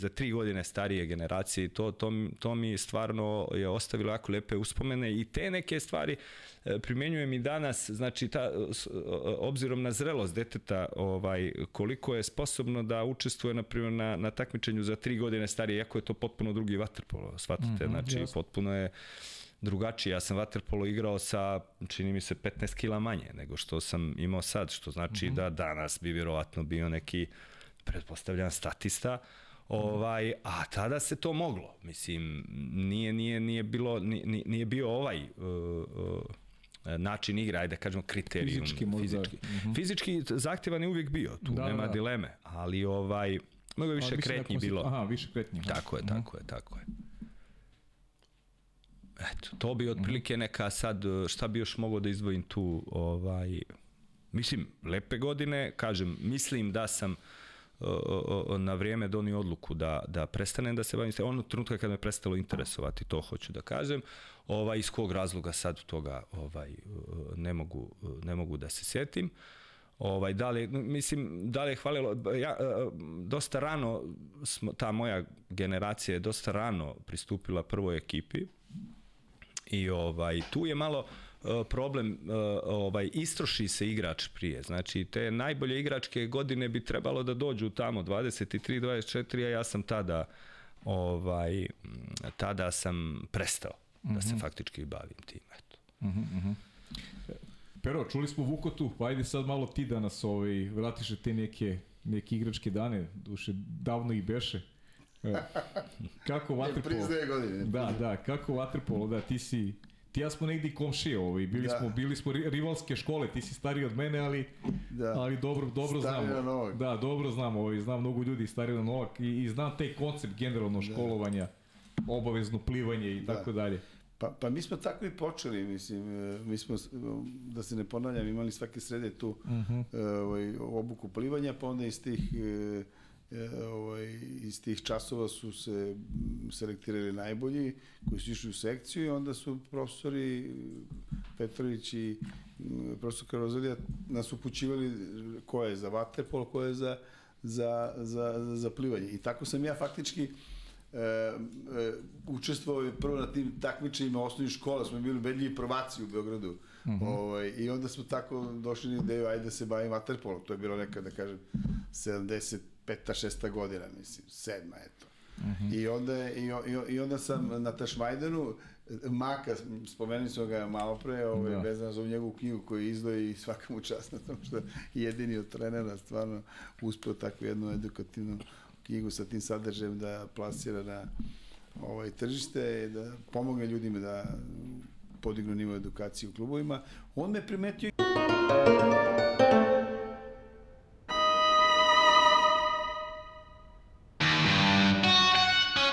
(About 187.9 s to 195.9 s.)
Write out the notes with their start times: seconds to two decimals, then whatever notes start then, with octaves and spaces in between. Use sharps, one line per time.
187.99 F#4
188.16 D#4
188.29 F4
188.49 C#3
188.66 A#3
188.79 A#3
188.91 D5
189.06 G3
189.18 F#5
189.39 C4
189.51 A3
191.10 D#5 B5
194.21 D#2
194.45 G2
195.04 F#4
195.36 F#5
195.77 C#4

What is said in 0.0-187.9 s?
za tri godine starije generacije i to to to mi stvarno je ostavilo jako lepe uspomene i te neke stvari primenjujem i danas znači ta obzirom na zrelost deteta ovaj koliko je sposobno da učestvuje na primjer na na takmičenju za tri godine starije iako je to potpuno drugi vaterpolo shvatate mm -hmm, znači jasno. potpuno je drugačije. Ja sam vaterpolo igrao sa, čini mi se, 15 kila manje nego što sam imao sad, što znači mm -hmm. da danas bi vjerovatno bio neki, pretpostavljam, statista, ovaj, a tada se to moglo. Mislim, nije, nije, nije, bilo, nije, nije bio ovaj uh, uh, način igre, ajde da kažemo kriterijum. Fizički možda. Fizički, mm -hmm. fizički zahtjevan je uvijek bio, tu da, nema da. dileme, ali ovaj, mnogo više kretnji bilo. Aha, više kretnji. Tako je, tako je, tako je. Eto, to bi otprilike neka sad, šta bi još mogao da izdvojim tu, ovaj, mislim, lepe godine, kažem, mislim da sam na vrijeme donio odluku da, da prestanem da se bavim, ono trenutka kad me prestalo interesovati, to hoću da kažem, ovaj, iz kog razloga sad toga ovaj, ne, mogu, ne mogu da se sjetim. Ovaj, da li, mislim, da li je hvalilo, ja, dosta rano, smo, ta moja generacija je dosta rano pristupila prvoj ekipi, I ovaj tu je malo uh, problem uh, ovaj istroši se igrač prije. Znači te najbolje igračke godine bi trebalo da dođu tamo 23 24, a ja sam tada ovaj tada sam prestao mm -hmm. da se mhm. faktički bavim tim eto. Mhm. Mm -hmm. Pero, čuli smo Vukotu, pa ajde sad malo ti da nas ovaj, vratiš te neke, neke igračke dane, duše, davno ih beše. E, kako vaterpolo? Ne godine. Da, da, kako vaterpolo, da, ti si ti ja smo negdje komšije, ovaj, bili da. smo bili smo rivalske škole, ti si stariji od mene, ali da. ali dobro dobro Stari znam. Novak. Da, dobro znam, ovaj, znam mnogo ljudi stariji od Novak i, i znam taj koncept generalno da. školovanja, obavezno plivanje i da. tako dalje. Pa, pa mi smo tako i počeli, mislim, e, mi smo, da se ne ponavljam, imali svake srede tu uh mhm. -huh. ovaj, obuku plivanja, pa onda iz tih uh, e, ovaj, iz tih časova su se selektirali najbolji koji su išli u sekciju i onda su profesori Petrović i profesor Karozalija nas upućivali ko je za vaterpol, ko je za, za, za, za plivanje. I tako sam ja faktički e, e, učestvovao prvo na tim takmičenjima osnovnih škola, smo bili ubedljivi prvaci u Beogradu. Mhm. -huh. ovaj, I onda smo tako došli na ideju, ajde da se bavim vaterpolom. To je bilo nekada, da kažem, 70 peta, šesta godina, mislim, sedma, eto. Mhm. -huh. I, onda, i, i, I onda sam na Tašmajdanu, Maka, spomenuli smo ga malo pre, ovaj, da. vezano za njegovu knjigu koju izdoji i svaka mu čast na tom što jedini od trenera stvarno uspeo takvu jednu edukativnu knjigu sa tim sadržajem da plasira na ovaj tržište, da pomogne ljudima da podignu nivo edukacije u klubovima. On me primetio